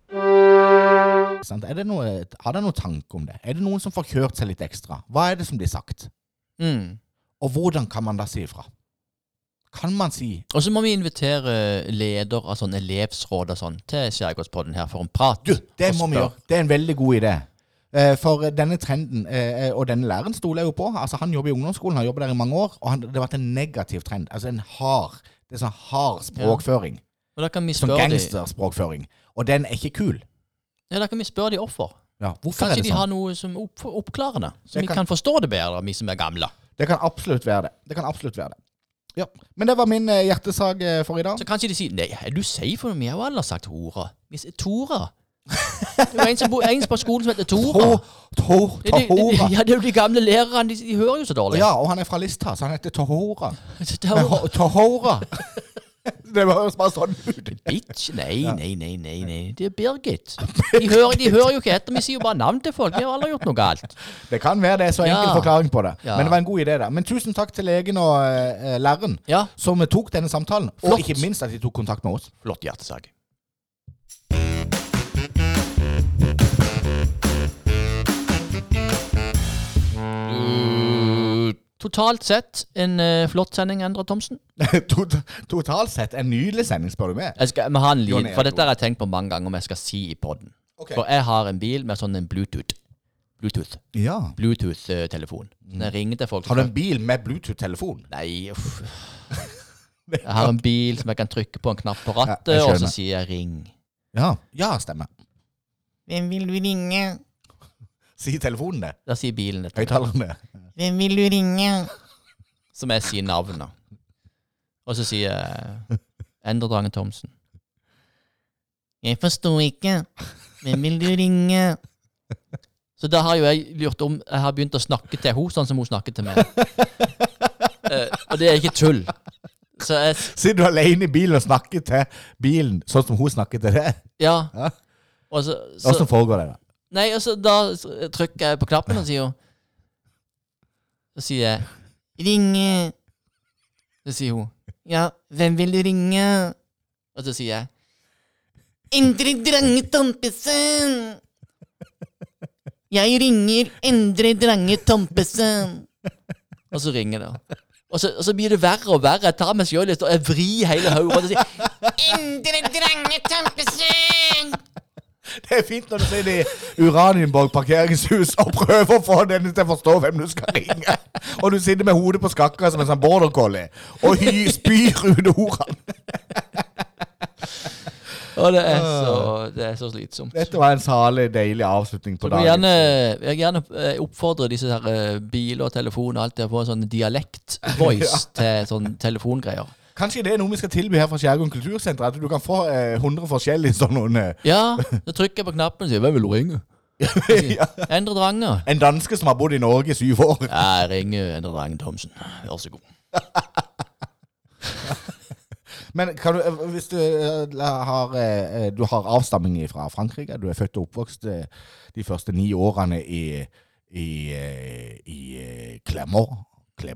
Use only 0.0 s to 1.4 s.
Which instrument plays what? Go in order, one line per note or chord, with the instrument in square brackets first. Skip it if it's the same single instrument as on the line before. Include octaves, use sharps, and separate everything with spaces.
[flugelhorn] G3 [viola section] G4